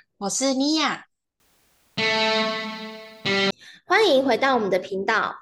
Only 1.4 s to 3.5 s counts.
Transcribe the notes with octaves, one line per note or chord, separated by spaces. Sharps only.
A3
G3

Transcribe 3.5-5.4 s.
欢迎回到我们的频道。